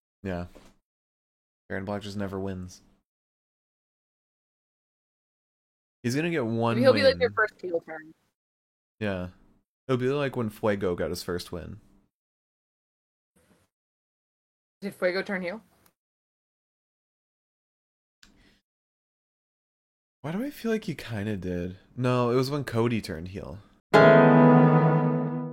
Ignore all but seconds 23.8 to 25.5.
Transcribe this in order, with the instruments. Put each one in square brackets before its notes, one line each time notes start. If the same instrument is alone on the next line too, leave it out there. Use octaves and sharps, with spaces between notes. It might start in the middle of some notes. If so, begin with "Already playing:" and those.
[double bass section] D#3 E3 B3 [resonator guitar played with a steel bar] G#3 A3 C#4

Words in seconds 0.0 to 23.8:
Yeah. Baron Black just never wins. He's gonna get one. Maybe he'll be like win. your first heel turn. Yeah. It'll be like when Fuego got his first win. Did Fuego turn heel? Why do I feel like he kind of did? No, it was when Cody turned heel.